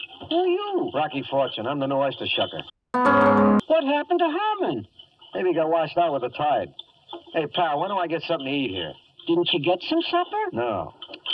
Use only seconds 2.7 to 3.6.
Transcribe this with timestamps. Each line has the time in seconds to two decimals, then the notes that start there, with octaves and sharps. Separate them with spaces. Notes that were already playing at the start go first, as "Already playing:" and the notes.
2.94 B3
3.05 G#2 C#4
3.21 G#2 C#4
3.37 G#3